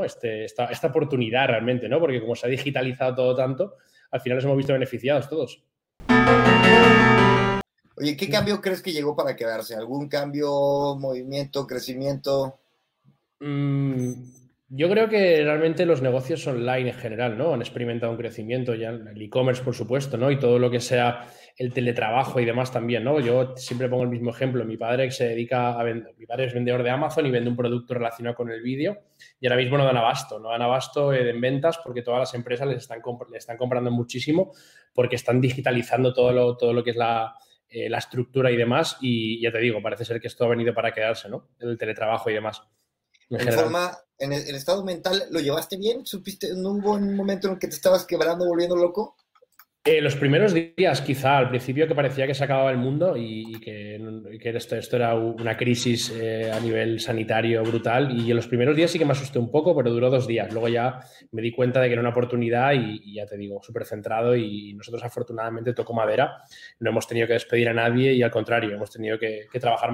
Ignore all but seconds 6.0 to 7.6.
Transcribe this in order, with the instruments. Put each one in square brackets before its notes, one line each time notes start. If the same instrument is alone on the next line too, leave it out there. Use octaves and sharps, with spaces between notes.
[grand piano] B2 A3 B3
B2 A#3 C4
F#3 A3
F#3 A3
A#3
B2 A3
B2
G3
G3